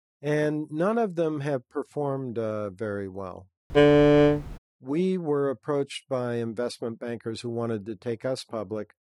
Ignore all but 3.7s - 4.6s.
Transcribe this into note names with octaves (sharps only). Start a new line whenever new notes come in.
D3